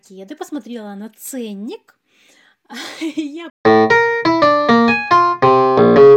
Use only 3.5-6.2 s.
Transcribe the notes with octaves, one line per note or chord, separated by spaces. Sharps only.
A2
A#4
E4
D4
A#3
G#5
F4
C3
A#1
C#3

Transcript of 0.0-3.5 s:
кеды, посмотрела на ценник, я